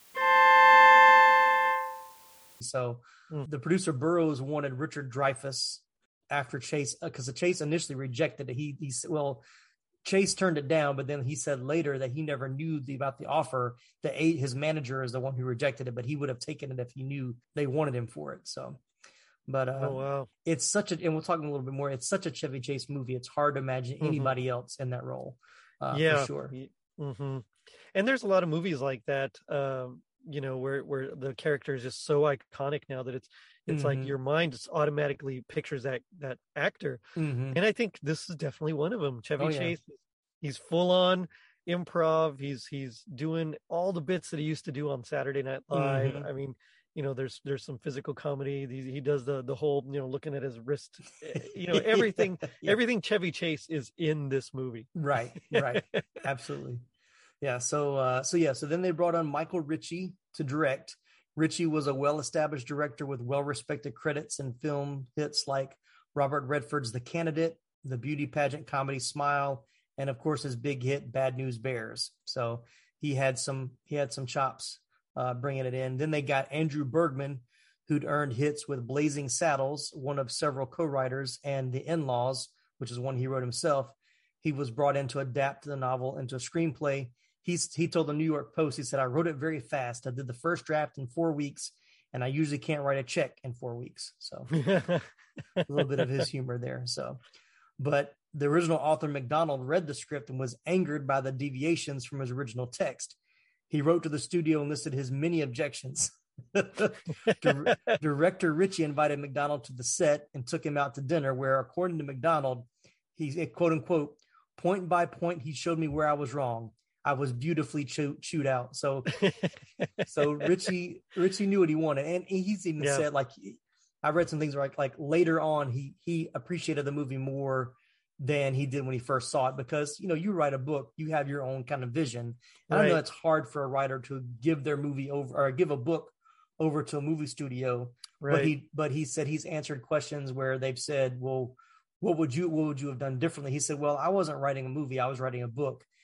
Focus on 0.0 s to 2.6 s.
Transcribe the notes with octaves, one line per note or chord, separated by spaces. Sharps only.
C5 A5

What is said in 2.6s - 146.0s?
So Mm. the producer Burroughs wanted Richard Dreyfuss after Chase because the Chase initially rejected it. He he well. Chase turned it down, but then he said later that he never knew the, about the offer. The a, his manager is the one who rejected it, but he would have taken it if he knew they wanted him for it. So, but uh, Oh wow. it's such a and we'll talk a little bit more it's such a chevy chase movie it's hard to imagine Mhm. anybody else in that role uh, yeah, for sure hmm And there's a lot of movies like that. Um, you know, where where the character is just so iconic now that it's it's like Mhm. your mind just automatically pictures that that actor. Mhm. And I think this is definitely one of them. Chevy Oh, yeah. Chase, he's full on improv. He's he's doing all the bits that he used to do on Saturday Night Live. Mhm. I mean, you know, there's there's some physical comedy. He, he does the the whole you know looking at his wrist. eh, You know, everything Yeah. everything Chevy Chase is in this movie. right right absolutely yeah so uh so yeah so then they brought on michael ritchie to direct. Ritchie was a well-established director with well-respected credits and film hits like robert redford's the candidate the beauty pageant comedy smile and of course his big hit bad news bears. So he had some he had some chops uh bringing it in. Then they got andrew bergman who'd earned hits with blazing saddles one of several co-writers and the in-laws which is one he wrote himself. He was brought in to adapt the novel into a screenplay. He's, he told the New York Post, he said, I wrote it very fast. I did the first draft in four weeks and I usually can't write a check in four weeks. So a little bit of his humor there. So, but the original author McDonald read the script and was angered by the deviations from his original text. He wrote to the studio and listed his many objections. Director Ritchie invited McDonald to the set and took him out to dinner, where, according to McDonald, he quote unquote, point by point, he showed me where I was wrong. I was beautifully chewed, chewed out. So, so Richie Ritchie knew what he wanted, and he's even yeah. said like I read some things like like later on he he appreciated the movie more than he did when he first saw it because you know you write a book you have your own kind of vision right. i know it's hard for a writer to give their movie over or give a book over to a movie studio right. but he but he said he's answered questions where they've said well what would you what would you have done differently he said well i wasn't writing a movie i was writing a book